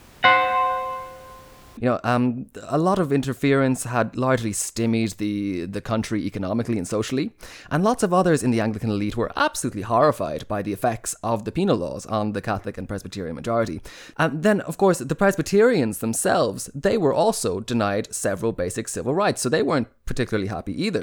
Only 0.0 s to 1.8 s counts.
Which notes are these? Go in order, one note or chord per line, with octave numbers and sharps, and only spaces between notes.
C5 F#5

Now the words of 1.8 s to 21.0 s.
You know, um, a lot of interference had largely stymied the the country economically and socially, and lots of others in the Anglican elite were absolutely horrified by the effects of the penal laws on the Catholic and Presbyterian majority. And then, of course, the Presbyterians themselves they were also denied several basic civil rights, so they weren't particularly happy either.